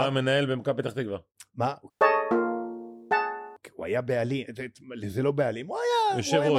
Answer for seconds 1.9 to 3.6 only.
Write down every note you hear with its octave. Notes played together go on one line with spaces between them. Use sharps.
G#4 A4 C#5 D#5 A5
A#3 F4
G#4 F#5 A5